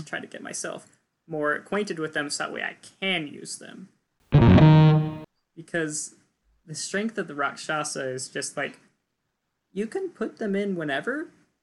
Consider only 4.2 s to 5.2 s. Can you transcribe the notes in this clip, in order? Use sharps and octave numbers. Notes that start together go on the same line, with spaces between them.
D3
A#2
F#2
B2
D#3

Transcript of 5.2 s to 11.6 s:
Because the strength of the Rakshasa is just like you can put them in whenever,